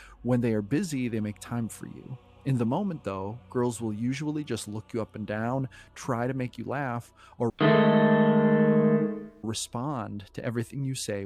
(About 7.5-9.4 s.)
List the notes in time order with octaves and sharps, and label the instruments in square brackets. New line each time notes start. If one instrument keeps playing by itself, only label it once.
[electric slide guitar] D#3 G#3 A3